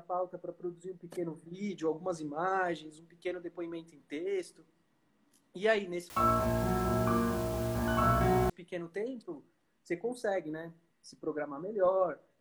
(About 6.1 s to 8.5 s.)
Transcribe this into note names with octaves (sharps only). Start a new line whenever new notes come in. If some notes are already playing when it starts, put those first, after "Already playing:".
A#1 C#6 E6
A#1
F#3
A#1
A#2 D6 F#6
A#1
A#1
A#1
F#6
B1 C#6 E6
F#3